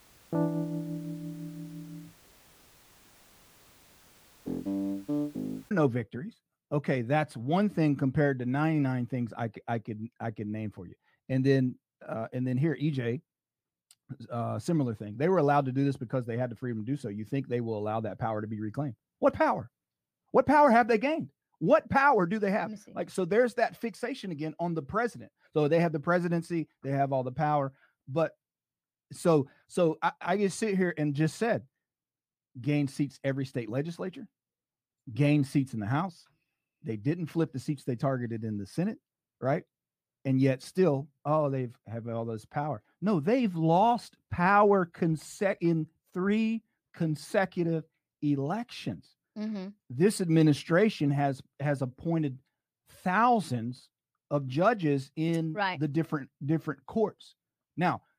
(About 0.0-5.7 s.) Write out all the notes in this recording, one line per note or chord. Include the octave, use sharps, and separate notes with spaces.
E3 D4
F1
G2
D3
G#1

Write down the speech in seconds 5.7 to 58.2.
no victories. Okay, that's one thing compared to 99 things I, I could I could name for you. And then uh, and then here, EJ, uh, similar thing. They were allowed to do this because they had the freedom to do so. You think they will allow that power to be reclaimed? What power? What power have they gained? What power do they have? Like, so there's that fixation again on the president. So they have the presidency, they have all the power. But so, so I, I just sit here and just said, gain seats every state legislature, gain seats in the House. They didn't flip the seats they targeted in the Senate, right? And yet still, oh, they've have all this power. No, they've lost power conse- in three consecutive elections Mm-hmm. this administration has has appointed thousands of judges in Right. the different different courts. Now